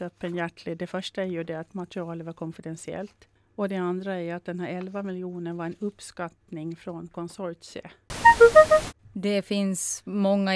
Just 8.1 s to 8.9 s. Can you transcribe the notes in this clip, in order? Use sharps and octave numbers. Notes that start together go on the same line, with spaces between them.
A#5
A#4
D#5
D#5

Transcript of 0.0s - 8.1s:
öppenhjärtig. Det första är ju det att materialet var konfidentiellt. Och det andra är att den här 11 miljoner var en uppskattning från konsortiet.